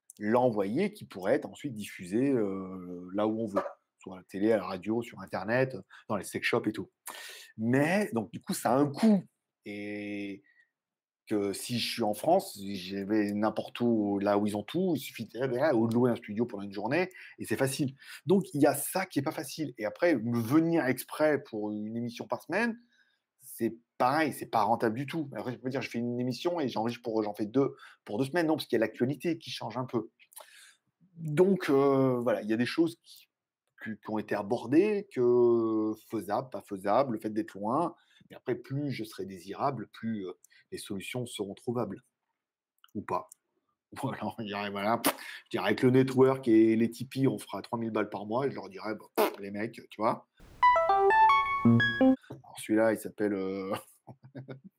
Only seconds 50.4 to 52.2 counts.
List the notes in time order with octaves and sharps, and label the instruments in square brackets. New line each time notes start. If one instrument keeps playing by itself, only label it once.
[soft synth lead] B5
E5
G4
A5
C#6
C#6
A#2
G#6
C4